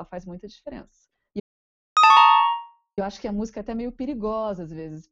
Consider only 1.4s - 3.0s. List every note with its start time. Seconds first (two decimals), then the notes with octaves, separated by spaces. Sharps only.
1.97 D#6
2.03 A5
2.10 C#6
2.17 A#5